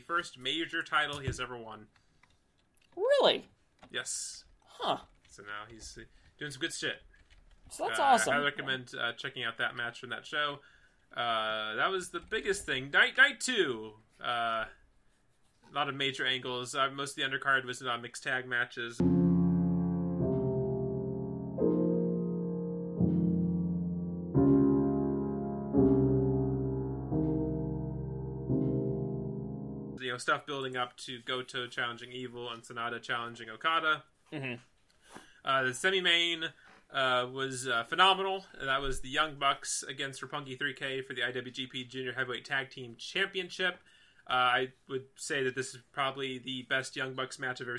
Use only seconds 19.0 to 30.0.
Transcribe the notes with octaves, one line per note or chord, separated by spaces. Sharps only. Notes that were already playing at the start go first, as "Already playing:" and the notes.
Already playing: F2 C#3 F3 C4
C#2 C3 G3
F3 A#3 D#4 G#4 C5
F2 D#3 G#3
C#2 C#3 G3 C#4 F4
C2 C3 G3 C#4 G#4
C2 C3 D#3
C#2 C3 D#3 G3 C4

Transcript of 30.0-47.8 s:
You know, stuff building up to Goto challenging Evil and Sanada challenging Okada. Mhm. Uh, the semi main uh, was uh, phenomenal. That was the Young Bucks against Roppongi 3K for the IWGP Junior Heavyweight Tag Team Championship. Uh, I would say that this is probably the best Young Bucks match I've ever